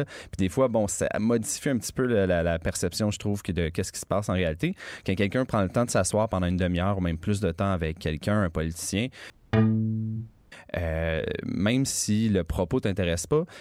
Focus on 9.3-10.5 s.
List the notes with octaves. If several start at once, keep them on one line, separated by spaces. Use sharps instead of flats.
A2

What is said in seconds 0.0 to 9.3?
Puis des fois, bon, ça modifie un petit peu la, la- la perception, je trouve, de qu'est-ce qui se passe en réalité. Quand quelqu'un prend le temps de s'asseoir pendant une demi-heure ou même plus de temps avec quelqu'un, un politicien,